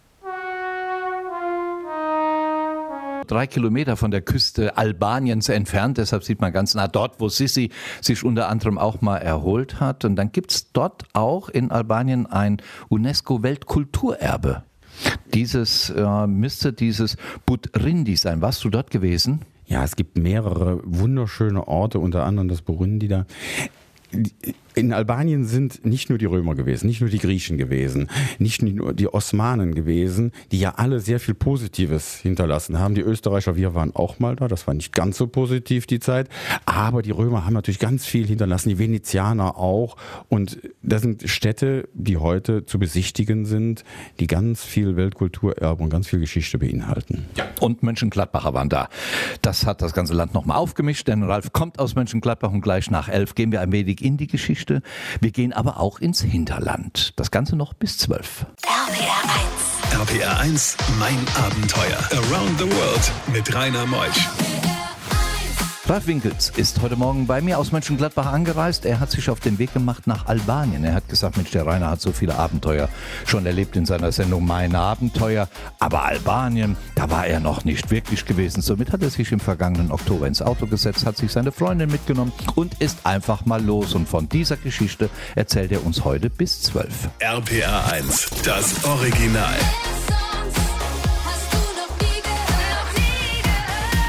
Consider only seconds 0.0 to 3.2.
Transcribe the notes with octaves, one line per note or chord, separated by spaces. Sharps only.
F#4
F4
D#4
C#4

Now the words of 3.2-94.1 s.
drei Kilometer von der Küste Albaniens entfernt. Deshalb sieht man ganz nah dort, wo Sissi sich unter anderem auch mal erholt hat. Und dann gibt es dort auch in Albanien ein UNESCO-Weltkulturerbe. Dieses äh, müsste dieses Butrindi sein. Warst du dort gewesen? Ja, es gibt mehrere wunderschöne Orte, unter anderem das Burundi da in Albanien sind nicht nur die Römer gewesen, nicht nur die Griechen gewesen, nicht nur die Osmanen gewesen, die ja alle sehr viel Positives hinterlassen haben. Die Österreicher, wir waren auch mal da, das war nicht ganz so positiv die Zeit, aber die Römer haben natürlich ganz viel hinterlassen, die Venezianer auch und das sind Städte, die heute zu besichtigen sind, die ganz viel Weltkulturerbe und ganz viel Geschichte beinhalten. Ja. Und Mönchengladbacher waren da. Das hat das ganze Land nochmal aufgemischt, denn Ralf kommt aus Mönchengladbach und gleich nach elf gehen wir ein wenig in die Geschichte Geschichte. Wir gehen aber auch ins Hinterland. Das Ganze noch bis 12. RPR 1. RPR 1, mein Abenteuer. Around the World mit Rainer Meusch. Ralf Winkels ist heute Morgen bei mir aus Mönchengladbach angereist. Er hat sich auf den Weg gemacht nach Albanien. Er hat gesagt, Mensch, der Rainer hat so viele Abenteuer schon erlebt in seiner Sendung Meine Abenteuer. Aber Albanien, da war er noch nicht wirklich gewesen. Somit hat er sich im vergangenen Oktober ins Auto gesetzt, hat sich seine Freundin mitgenommen und ist einfach mal los. Und von dieser Geschichte erzählt er uns heute bis 12. RPA 1, das Original.